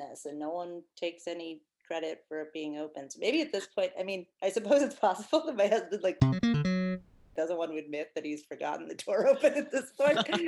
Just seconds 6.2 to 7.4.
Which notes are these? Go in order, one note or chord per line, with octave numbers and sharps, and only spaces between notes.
C3
F#3
A#3
D3
F#3